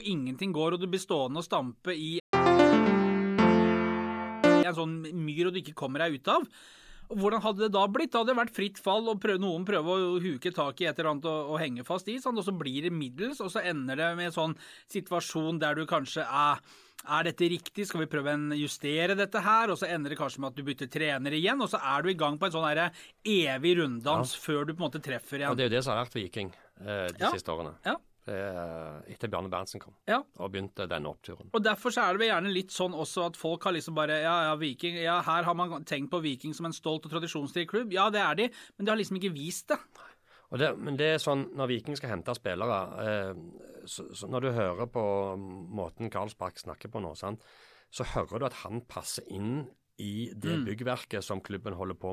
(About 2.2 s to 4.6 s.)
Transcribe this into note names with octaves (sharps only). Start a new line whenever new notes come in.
F2 C3 F3 G4
F4
D4
A3
G3
F2 F3 A3
F3 D4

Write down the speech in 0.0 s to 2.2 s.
ingenting går, og du blir stående og stampe i